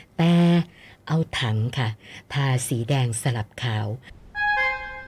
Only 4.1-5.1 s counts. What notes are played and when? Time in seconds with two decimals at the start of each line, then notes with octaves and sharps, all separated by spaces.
4.35 G#5
4.45 G#5
4.57 C5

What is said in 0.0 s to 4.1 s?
แต่เอาถังค่ะทาสีแดงสลับขาว